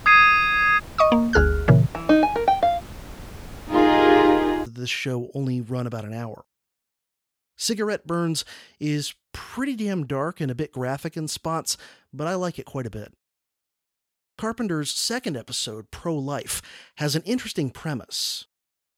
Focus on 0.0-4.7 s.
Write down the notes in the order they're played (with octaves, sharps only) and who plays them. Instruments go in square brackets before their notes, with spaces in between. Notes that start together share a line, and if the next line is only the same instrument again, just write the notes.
[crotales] D#6 G#6 C7 D#7
[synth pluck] D#5 C#6 D#6
A#3
G1 D2 G#4 F6 F#6
A#2 C#3 E3
[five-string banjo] E3
D#4
G#5
A#4
G5
F5
[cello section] D#4 F4 G4 G#4 A#4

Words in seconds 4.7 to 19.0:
of this show only run about an hour. Cigarette Burns is pretty damn dark and a bit graphic in spots, but I like it quite a bit. Carpenter's second episode, Pro Life, has an interesting premise.